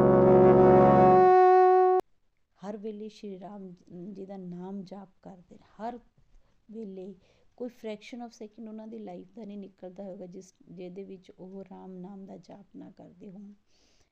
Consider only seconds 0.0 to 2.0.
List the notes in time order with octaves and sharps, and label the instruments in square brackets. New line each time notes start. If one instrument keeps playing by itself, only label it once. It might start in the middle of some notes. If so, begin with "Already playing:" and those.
Already playing: [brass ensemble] C#2 B2 F#3
F#4
F#4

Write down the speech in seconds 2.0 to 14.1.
ਹਰ ਵੇਲੇ ਸ਼੍ਰੀ ਰਾਮ ਜੀ ਦਾ ਨਾਮ ਜਾਪ ਕਰਦੇ ਹਰ ਵੇਲੇ ਕੋਈ ਫ੍ਰੈਕਸ਼ਨ ਆਫ ਸੈਕਿੰਡ ਉਹਨਾਂ ਦੀ ਲਾਈਫ ਦਾ ਨਹੀਂ ਨਿਕਲਦਾ ਹੋਵੇਗਾ ਜਿਸ, ਜਿਹਦੇ ਵਿੱਚ ਉਹ ਰਾਮ ਨਾਮ ਦਾ ਜਾਪ ਨਾ ਕਰਦੇ ਹੋਣ।